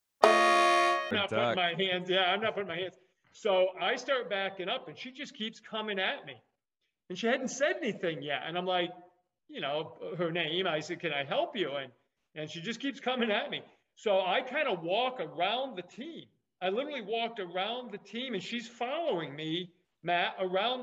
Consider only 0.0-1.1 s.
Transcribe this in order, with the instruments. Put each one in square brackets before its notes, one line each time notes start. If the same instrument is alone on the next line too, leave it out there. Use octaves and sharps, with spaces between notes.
[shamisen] A3 [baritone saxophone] F4 [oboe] C#5 [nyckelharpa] D#5